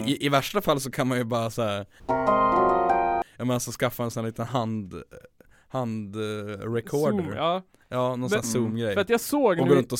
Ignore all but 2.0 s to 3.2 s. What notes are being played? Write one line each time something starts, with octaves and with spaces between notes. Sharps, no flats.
C3 A#4 C#6
G#3 D#5 C6
F3 F#3
D#5
G5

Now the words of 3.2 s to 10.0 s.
jag menar så skaffa en sån här liten hand Hand eh, recorder Zoom, ja. Ja, någon Men- sån här zoom-grej För att jag såg Och nu gå runt och